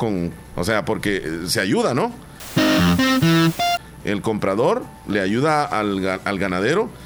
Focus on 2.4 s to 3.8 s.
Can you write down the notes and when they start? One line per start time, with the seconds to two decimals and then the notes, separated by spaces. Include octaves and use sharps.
2.58 C4 D#4
2.77 F2
2.99 C4
3.22 E3
3.60 F5